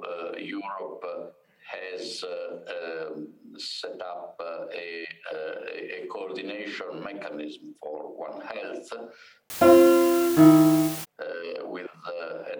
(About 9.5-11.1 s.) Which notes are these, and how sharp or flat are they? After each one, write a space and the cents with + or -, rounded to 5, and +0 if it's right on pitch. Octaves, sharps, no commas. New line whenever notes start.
C4 +25 F4 -30
D#3 +15 E4 +0